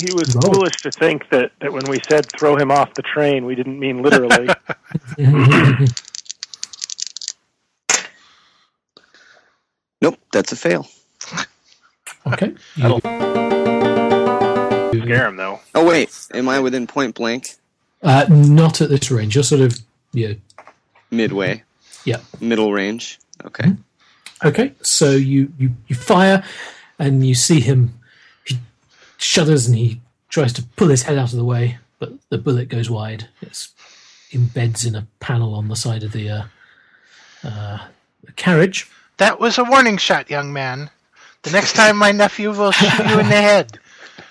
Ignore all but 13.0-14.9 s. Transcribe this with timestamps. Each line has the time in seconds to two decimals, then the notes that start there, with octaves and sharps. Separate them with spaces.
13.04 A#3
13.20 D4 G4
13.35 A#3
13.50 D4 G4
13.66 A#3
13.81 D4 G4
13.96 A#3
14.10 D4 G4
14.26 B3
14.41 D4 G4
14.56 B3
14.71 D4 G4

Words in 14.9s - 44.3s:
you, scare him, though. Oh, wait. Am I within point blank? Uh, not at this range. You're sort of. Yeah. Midway. Yeah. Middle range. Okay. Mm-hmm. Okay. So you, you, you fire and you see him. He shudders and he tries to pull his head out of the way, but the bullet goes wide. It embeds in a panel on the side of the uh, uh, the carriage. That was a warning shot, young man. The next time my nephew will shoot you in the head.